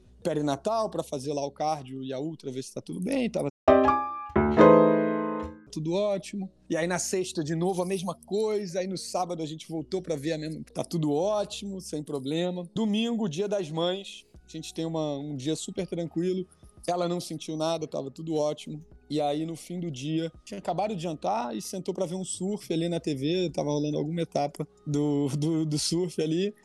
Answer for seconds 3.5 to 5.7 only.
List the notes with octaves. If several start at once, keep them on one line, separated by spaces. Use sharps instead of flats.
C4 G4 D5 D#5
G#5 D6
D2
E3 A3 D#4 G#4 B4 C5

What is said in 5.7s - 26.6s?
tudo ótimo. E aí na sexta de novo a mesma coisa, aí no sábado a gente voltou para ver a mesma, tá tudo ótimo, sem problema. Domingo, dia das mães, a gente tem uma, um dia super tranquilo. Ela não sentiu nada, tava tudo ótimo. E aí, no fim do dia, tinha acabado de jantar e sentou para ver um surf ali na TV, tava rolando alguma etapa do, do, do surf ali.